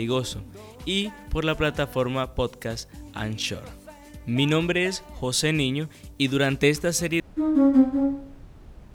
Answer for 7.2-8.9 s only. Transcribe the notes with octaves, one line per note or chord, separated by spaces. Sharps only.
D#4
C#4
C4
C#4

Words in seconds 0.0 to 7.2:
y Gozo y por la plataforma podcast Anchor. Mi nombre es José Niño y durante esta serie